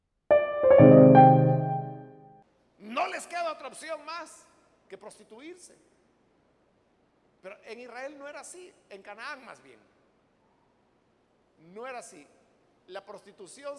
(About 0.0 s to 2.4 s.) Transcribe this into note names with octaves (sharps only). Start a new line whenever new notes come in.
D5
C5
C#5
C3 D#3 G#3 C4 D5
D#5
G5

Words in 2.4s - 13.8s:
No les queda otra opción más que prostituirse. Pero en Israel no era así, en Canaán más bien. No era así. La prostitución